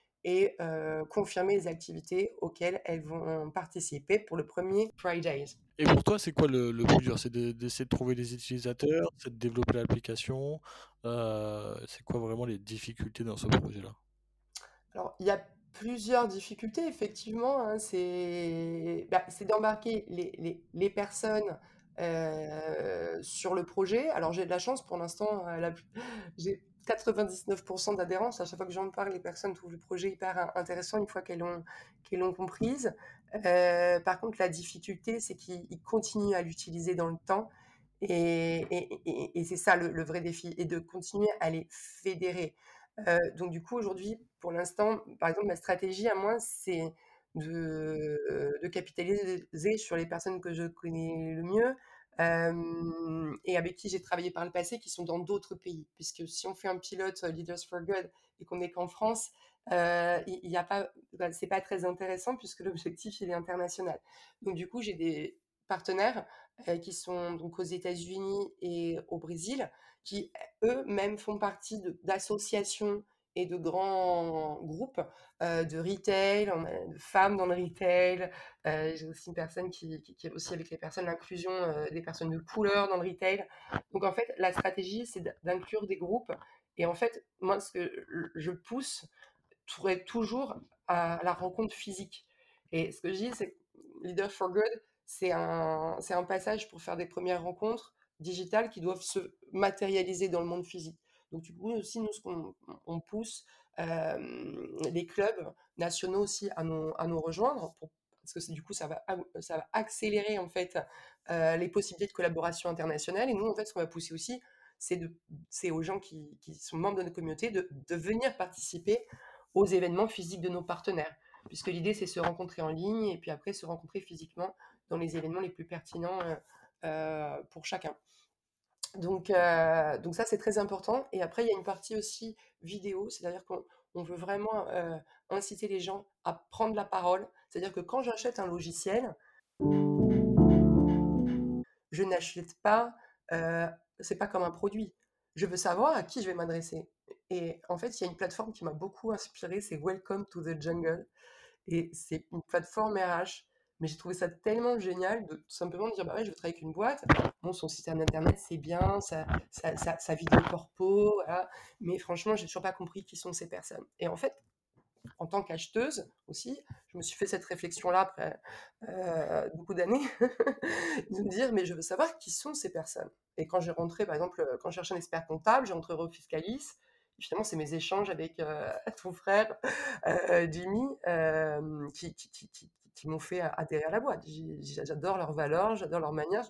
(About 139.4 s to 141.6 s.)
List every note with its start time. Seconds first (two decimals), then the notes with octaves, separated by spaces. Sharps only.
139.60 D3 G3 D4 G4
139.98 C2 B2 A3
140.37 D2 D3 F3 A3 E4
140.76 F3 A3 D4
141.15 B3